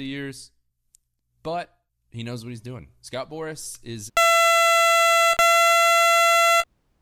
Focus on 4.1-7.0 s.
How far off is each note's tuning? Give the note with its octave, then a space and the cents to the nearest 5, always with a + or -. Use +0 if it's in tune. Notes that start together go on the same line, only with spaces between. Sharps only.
E5 +35
E5 +45